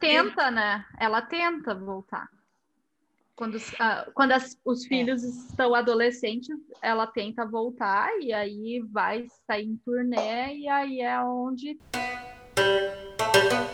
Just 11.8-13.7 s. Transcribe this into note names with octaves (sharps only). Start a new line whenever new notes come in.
B3
G3
A3
G3
B3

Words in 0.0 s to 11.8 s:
tenta, né? Ela tenta voltar. Quando, uh, quando as, os é. filhos é. estão adolescentes, ela tenta voltar e aí vai sair em turnê e aí é onde